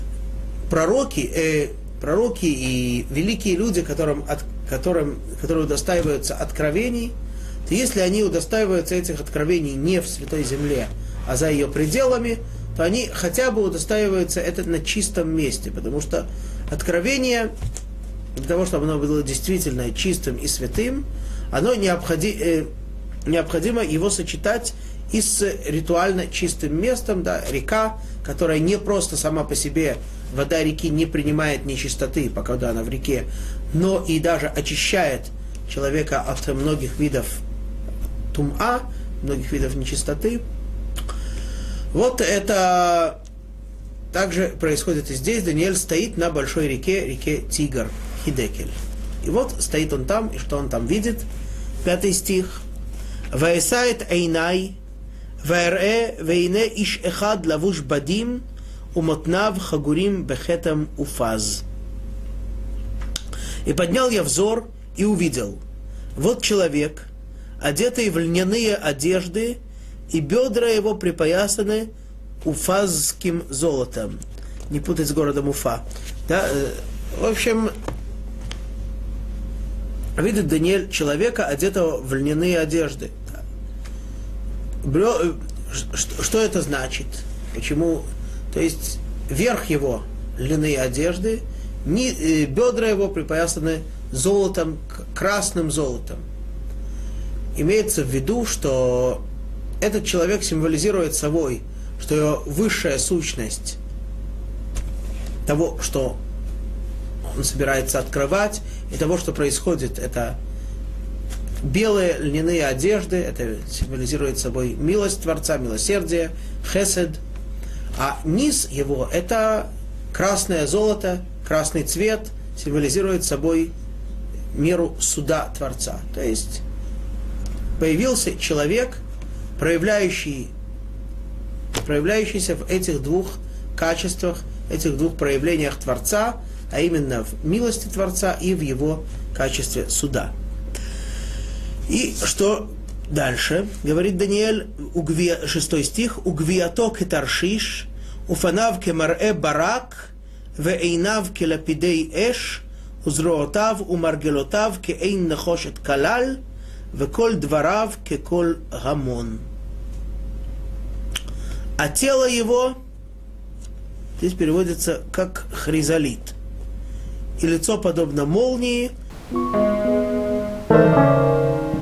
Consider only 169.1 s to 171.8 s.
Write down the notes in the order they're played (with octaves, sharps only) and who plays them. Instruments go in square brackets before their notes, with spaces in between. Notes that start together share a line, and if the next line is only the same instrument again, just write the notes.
[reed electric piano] B3 F4 C#6
[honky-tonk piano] G#3
[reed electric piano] B3 G#4
[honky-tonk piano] D#3 A#4 C5 [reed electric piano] E3 D5 [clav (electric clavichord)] A3
[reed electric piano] C#3 E5 [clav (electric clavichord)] C#4 D5